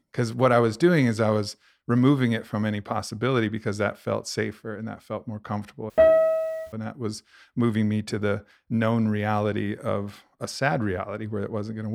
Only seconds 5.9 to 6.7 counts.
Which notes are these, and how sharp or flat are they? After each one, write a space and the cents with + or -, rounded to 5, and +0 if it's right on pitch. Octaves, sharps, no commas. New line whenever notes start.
E5 -45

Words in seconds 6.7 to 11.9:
And that was moving me to the known reality of a sad reality where it wasn't going to